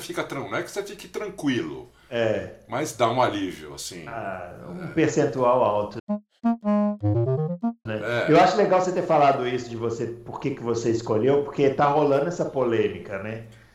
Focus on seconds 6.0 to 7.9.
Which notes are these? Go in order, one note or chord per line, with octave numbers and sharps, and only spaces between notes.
G#3
A#3
G#3
G#2
A#2
C3
D#3
F3
A#3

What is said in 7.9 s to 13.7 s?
né? É. Eu acho legal você ter falado isso de você, por que, que você escolheu, porque tá rolando essa polêmica, né?